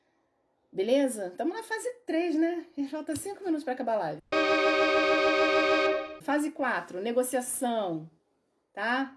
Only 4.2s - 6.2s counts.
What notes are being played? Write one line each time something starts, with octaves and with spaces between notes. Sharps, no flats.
D#4 G4 C#5 D#5